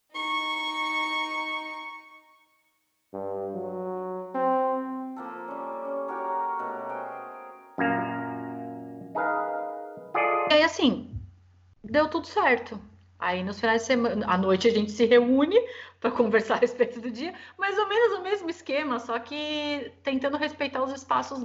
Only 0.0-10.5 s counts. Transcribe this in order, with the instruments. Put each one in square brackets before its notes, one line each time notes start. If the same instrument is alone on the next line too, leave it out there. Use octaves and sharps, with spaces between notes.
[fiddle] D#4 C#6
[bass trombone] G2
F#3
C4
[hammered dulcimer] F3 A#3 A4
G3 C#4
C#4
F#4 G4 A#4 C#5
B2 A3 A#4
G#4 C5 G5
[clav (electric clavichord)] F#2 A#2 A#3 F5 A#5
D#4 G#4 A#4 B4 F5
F4 G#4 A4 D5 D#5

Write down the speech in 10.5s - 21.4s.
aí, assim, deu tudo certo. Aí, nos finais de semana, à noite, a gente se reúne para conversar a respeito do dia, mais ou menos o mesmo esquema, só que tentando respeitar os espaços